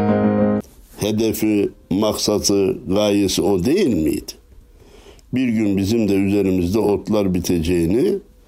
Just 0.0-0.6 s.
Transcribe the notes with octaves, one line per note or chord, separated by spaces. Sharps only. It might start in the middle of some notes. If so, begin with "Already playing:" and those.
Already playing: G#2 A#4
G#3 C4
G#2
G#3 C4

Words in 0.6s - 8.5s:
hedefi, maksatı, gayesi o değil miydi? Bir gün bizim de üzerimizde otlar biteceğini